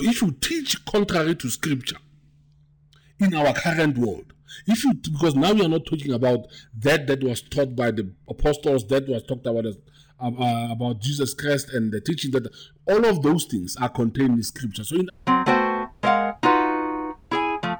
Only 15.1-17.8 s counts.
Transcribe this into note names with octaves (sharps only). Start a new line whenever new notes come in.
F#3 C4
A3 B3 F#4 C5 G5
G#3 A#4 C5 D5 F5 F#5
D#4 F4 F#4 B4
E4 G#4 G#5
F3 A3